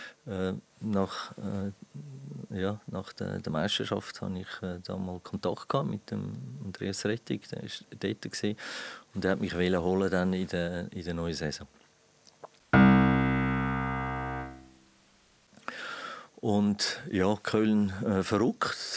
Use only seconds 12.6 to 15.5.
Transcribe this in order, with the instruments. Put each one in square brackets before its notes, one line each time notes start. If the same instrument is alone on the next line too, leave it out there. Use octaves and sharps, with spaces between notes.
[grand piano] C2 [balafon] G3